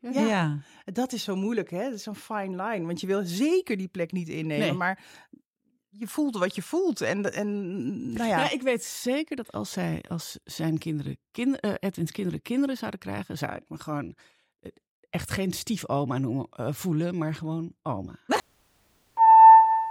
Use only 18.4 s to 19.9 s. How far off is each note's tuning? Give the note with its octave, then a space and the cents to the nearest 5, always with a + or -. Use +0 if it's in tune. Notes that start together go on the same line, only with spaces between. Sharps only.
A5 +20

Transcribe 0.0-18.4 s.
Ja. Ja. Ja. Dat is zo moeilijk, hè? Dat is een fine line. Want je wil zeker die plek niet innemen, Nee. maar je voelt wat je voelt. En, en nou ja, Ja. ik weet zeker dat als zij, als zijn kinderen, kind, eh, Edwin's kinderen kinderen zouden krijgen, zou ik me gewoon eh, echt geen stiefoma noemen, eh, voelen, maar gewoon oma.